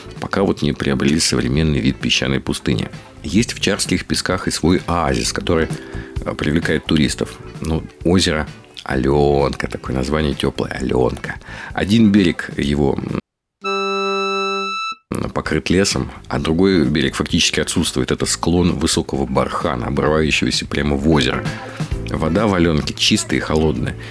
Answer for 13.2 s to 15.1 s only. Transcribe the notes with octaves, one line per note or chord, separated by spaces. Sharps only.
G3 E6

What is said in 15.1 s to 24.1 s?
покрыт лесом, а другой берег фактически отсутствует. Это склон высокого бархана, обрывающегося прямо в озеро. Вода в Аленке чистая и холодная,